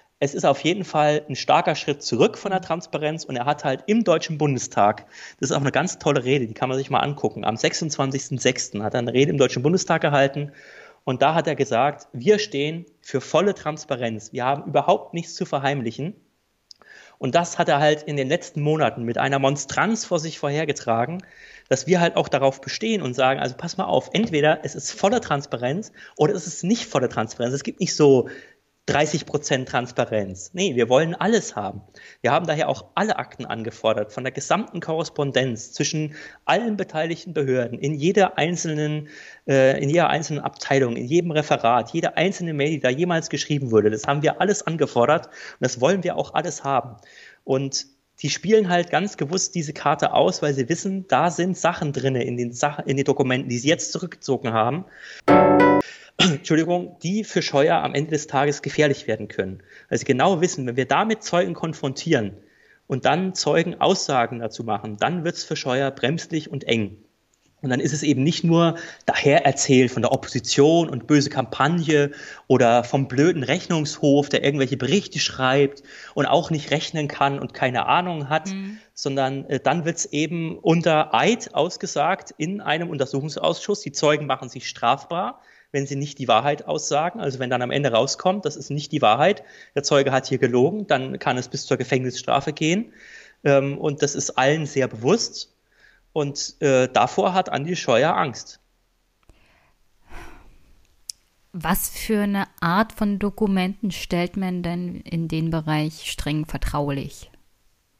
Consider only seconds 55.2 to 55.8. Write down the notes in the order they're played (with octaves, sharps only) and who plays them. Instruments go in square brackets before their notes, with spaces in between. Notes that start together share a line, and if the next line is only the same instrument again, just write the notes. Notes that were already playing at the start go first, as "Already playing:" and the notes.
[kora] G2 D3 F#3 A4
B4